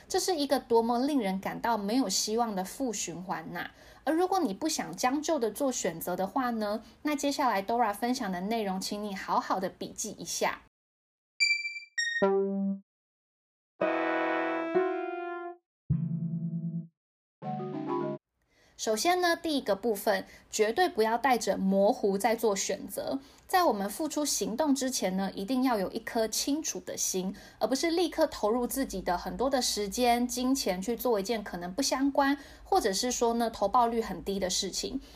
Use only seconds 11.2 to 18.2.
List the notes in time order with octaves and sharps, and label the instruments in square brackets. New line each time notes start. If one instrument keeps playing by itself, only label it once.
[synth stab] D7
A#6
G3
[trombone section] F2 F#4 B4 [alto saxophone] E4 [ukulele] D#5
[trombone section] F4 [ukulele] F#4
[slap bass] C#3 E3 F3 A3
[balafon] D3 E3 G3 A3 F#5
F#4
C#4 D#4 E5 G5
C#4 F4 G4 G5 B5 C#6
D3 G#3 D#5